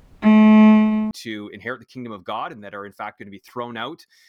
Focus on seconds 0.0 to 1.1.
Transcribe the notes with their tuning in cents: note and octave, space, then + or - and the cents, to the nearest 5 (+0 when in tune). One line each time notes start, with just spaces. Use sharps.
A3 -35